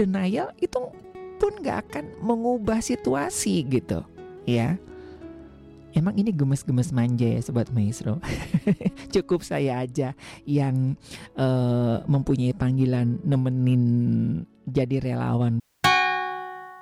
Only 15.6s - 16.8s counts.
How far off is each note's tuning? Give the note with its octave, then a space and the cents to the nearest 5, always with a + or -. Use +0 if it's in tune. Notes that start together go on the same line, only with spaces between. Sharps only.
F#4 +0 G#5 -45